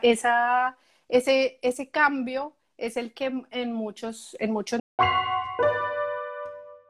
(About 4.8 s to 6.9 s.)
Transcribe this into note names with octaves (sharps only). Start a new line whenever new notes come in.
F#5 C6 C#6 B6 C7 F7
B4 D5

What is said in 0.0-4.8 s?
esa, ese, ese cambio es el que en muchos, en muchos